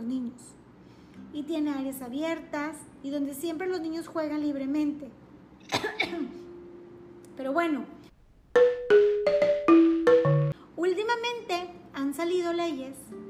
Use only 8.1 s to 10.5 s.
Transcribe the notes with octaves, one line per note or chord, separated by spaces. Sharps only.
B4
G#4
D5
D5
E4
B4
D3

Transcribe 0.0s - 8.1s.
niños. Y tiene áreas abiertas y donde siempre los niños juegan libremente. Pero bueno,